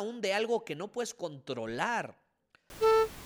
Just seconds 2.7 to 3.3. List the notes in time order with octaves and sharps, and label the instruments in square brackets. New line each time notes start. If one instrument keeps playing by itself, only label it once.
[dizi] A4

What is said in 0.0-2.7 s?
aún de algo que no puedes controlar.